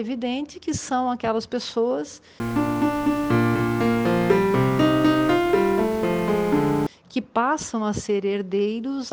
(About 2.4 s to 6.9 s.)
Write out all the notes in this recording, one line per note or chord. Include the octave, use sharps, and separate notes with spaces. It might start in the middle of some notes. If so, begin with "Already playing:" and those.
Already playing: A#2
D4
D4
D4
A#2
A#2
A#3
F3
G3
C3
D#4
D#4
F4
G3
A3
F3
G#3
D3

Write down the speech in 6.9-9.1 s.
que passam a ser herdeiros